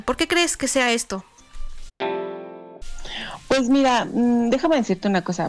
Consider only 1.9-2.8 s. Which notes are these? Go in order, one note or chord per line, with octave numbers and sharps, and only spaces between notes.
C3 F3 G3 A3 E4 A4